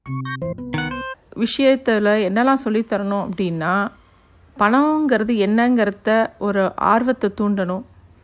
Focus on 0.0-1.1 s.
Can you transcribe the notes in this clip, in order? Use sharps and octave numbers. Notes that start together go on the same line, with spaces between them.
C3 D#4 C#6
C#6 G6 A#6
F2 A2 E3 C5
C2 B3
D#3 F#5
C5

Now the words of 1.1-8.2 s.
விஷயத்தில் என்னெல்லாம் சொல்லித்தரணும் அப்படின்னா பணங்கிறது என்னங்கிறத ஒரு ஆர்வத்தை தூண்டணும்.